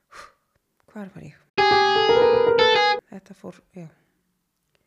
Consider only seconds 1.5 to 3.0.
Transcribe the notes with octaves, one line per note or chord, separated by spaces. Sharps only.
G4 G#4
G4
A4
A#4
B4
A#4
B4
A#4
A4 B4
G#4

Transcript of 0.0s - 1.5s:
Hvað var ég?